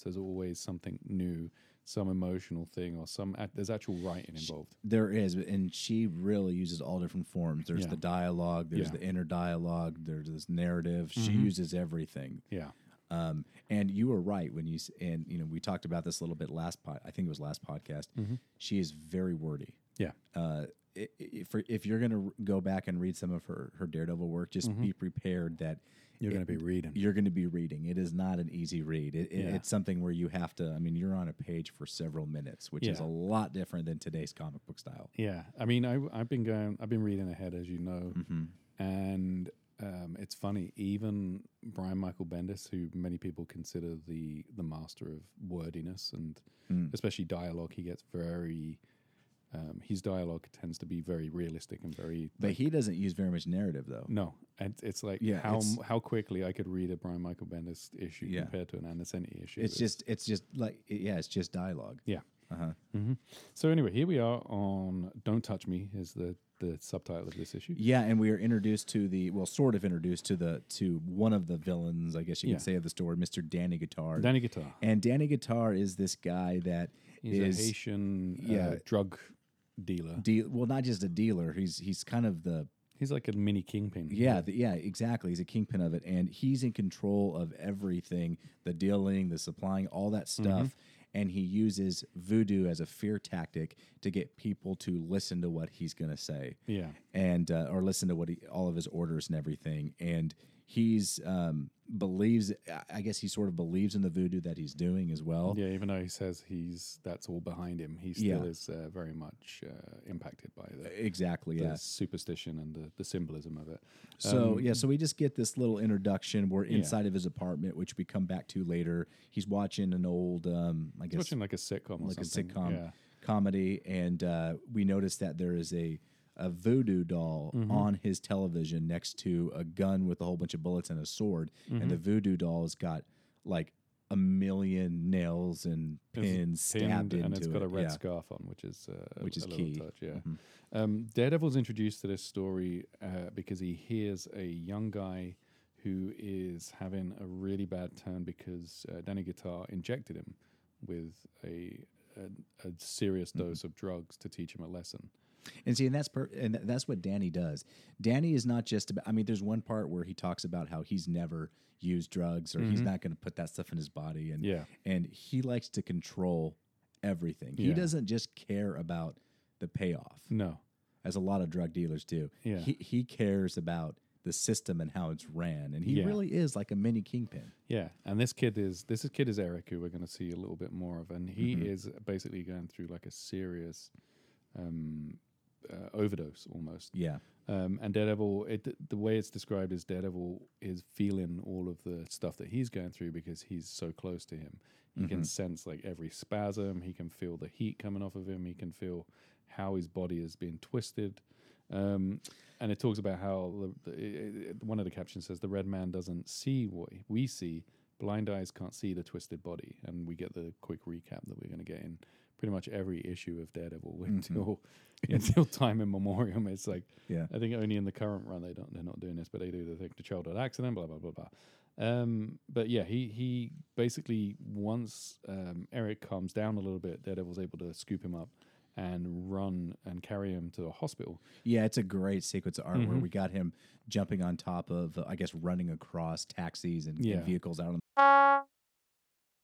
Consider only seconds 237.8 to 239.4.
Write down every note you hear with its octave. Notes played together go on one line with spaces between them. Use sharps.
C#4